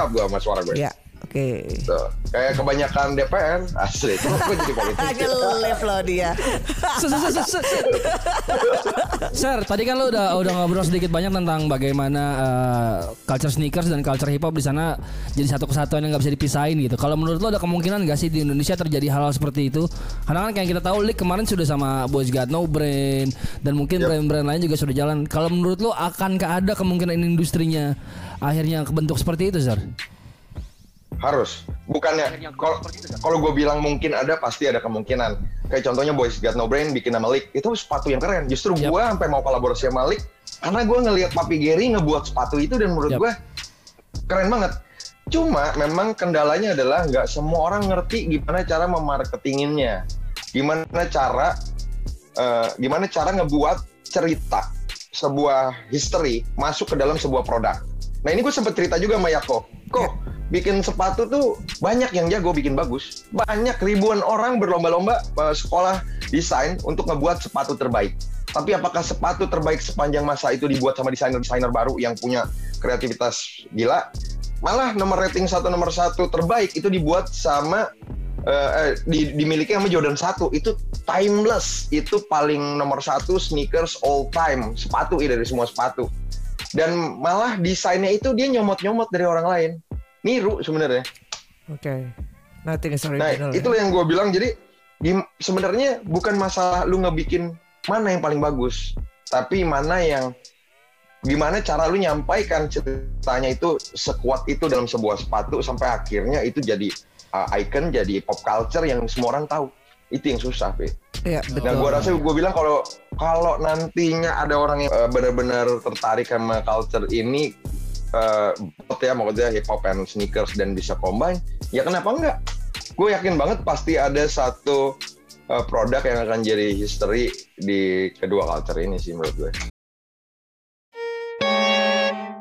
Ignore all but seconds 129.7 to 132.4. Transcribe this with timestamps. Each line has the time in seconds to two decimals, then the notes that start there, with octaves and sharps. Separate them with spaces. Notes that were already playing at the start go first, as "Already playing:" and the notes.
130.94 A#4
131.42 G#3 A3 G4 C#5